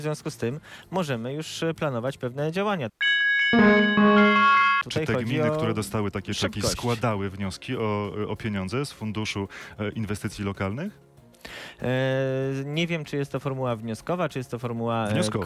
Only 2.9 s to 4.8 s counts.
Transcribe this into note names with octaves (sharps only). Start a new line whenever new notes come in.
G#6 C#7 F#7
G#6
C#7 F#7
A#3
G#3 G#6
C#7 F#7
G#3 C#6
F6 C7
C#6
F6 C7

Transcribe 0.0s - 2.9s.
W związku z tym możemy już e, planować pewne działania.